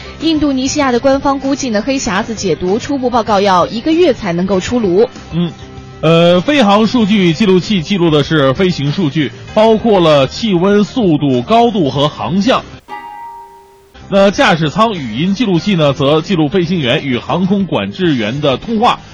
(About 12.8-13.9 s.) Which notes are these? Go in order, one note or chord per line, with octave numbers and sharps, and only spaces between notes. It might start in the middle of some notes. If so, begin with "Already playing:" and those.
D#4 G4 G#5 A#5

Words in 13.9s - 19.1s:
那驾驶舱语音记录器呢，则记录飞行员与航空管制员的通话。